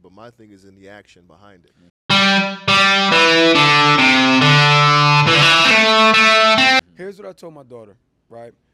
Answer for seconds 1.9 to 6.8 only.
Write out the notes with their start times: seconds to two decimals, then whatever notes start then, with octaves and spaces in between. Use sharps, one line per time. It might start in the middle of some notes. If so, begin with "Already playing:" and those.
2.10 G3
2.68 G3
3.12 E3
3.55 D3
3.99 C3
4.41 D3
5.28 E3
5.36 D3
5.42 E3
5.65 C4
5.71 A3
6.14 A3
6.58 C4